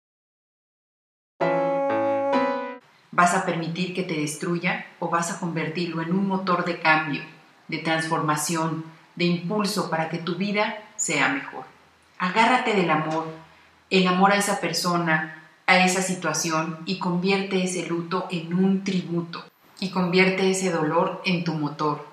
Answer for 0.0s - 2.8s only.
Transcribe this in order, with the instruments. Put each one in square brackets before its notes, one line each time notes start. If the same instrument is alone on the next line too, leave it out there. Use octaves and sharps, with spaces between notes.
[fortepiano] E3 F3 E5 [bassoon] C#4
[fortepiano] A2
B3 C4 B4